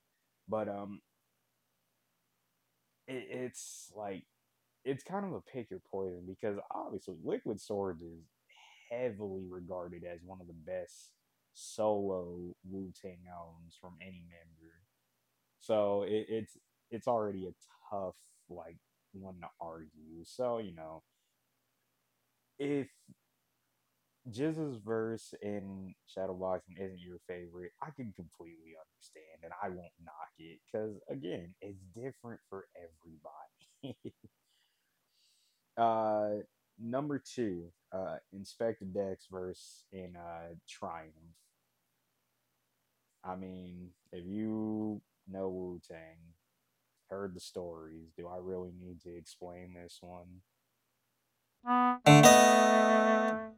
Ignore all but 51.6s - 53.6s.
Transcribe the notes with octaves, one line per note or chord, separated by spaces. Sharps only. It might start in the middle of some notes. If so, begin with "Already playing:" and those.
B3
D3 A3
B3 D#5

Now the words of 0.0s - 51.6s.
but um, it, it's like it's kind of a pick your poison because obviously Liquid Swords is heavily regarded as one of the best solo Wu Tang albums from any member. So it, it's it's already a tough like one to argue. So you know, if GZA's verse in Shadowboxing isn't your favorite, I can completely understand and I won't knock it because, again, it's different for everybody. uh, number two, uh, Inspectah Deck's verse in uh, Triumph. I mean, if you know Wu Tang, heard the stories, do I really need to explain this one?